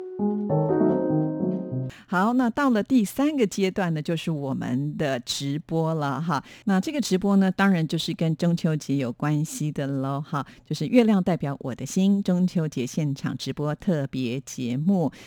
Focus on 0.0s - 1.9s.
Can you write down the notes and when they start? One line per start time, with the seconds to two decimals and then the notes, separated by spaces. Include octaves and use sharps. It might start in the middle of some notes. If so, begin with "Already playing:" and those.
Already playing: F#4
0.19 G#3
0.49 D#3 A4 C#5
0.69 D#4 F#4
0.79 F#3 A3
0.90 C4 D#4
1.10 D#3
1.40 F#3 A3
1.71 C3